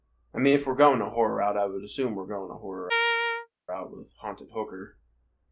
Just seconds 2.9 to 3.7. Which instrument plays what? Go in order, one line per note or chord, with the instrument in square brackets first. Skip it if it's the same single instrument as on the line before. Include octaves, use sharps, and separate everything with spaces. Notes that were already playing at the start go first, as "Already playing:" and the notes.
Already playing: [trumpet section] A#4